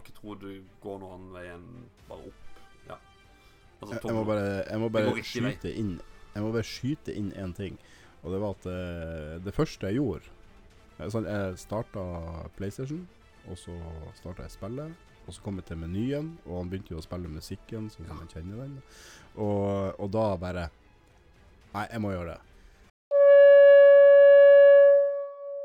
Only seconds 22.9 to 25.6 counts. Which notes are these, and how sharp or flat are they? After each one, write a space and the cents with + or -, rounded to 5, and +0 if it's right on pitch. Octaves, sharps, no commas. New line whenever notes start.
C#5 +30